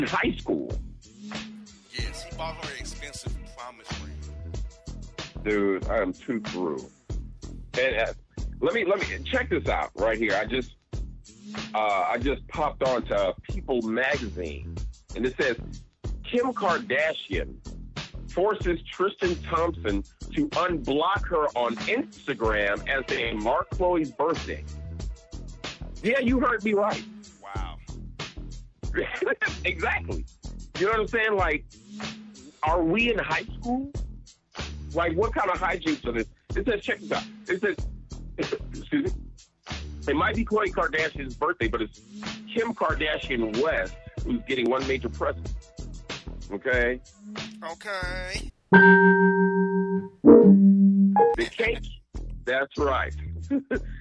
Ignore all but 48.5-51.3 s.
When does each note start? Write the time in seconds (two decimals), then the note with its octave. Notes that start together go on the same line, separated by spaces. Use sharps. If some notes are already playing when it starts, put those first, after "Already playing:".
48.72 F#3 G4 A#5 G6
50.24 A#3 C4 D4 E4 G#4 A#4
50.44 G3
51.16 A#4 G#5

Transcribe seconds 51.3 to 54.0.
The cake. That's right. the